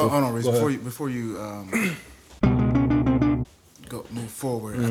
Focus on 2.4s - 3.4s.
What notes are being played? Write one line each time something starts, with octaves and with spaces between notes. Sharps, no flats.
C#2 B2 G3
G#3
C#4
D4
C4
D4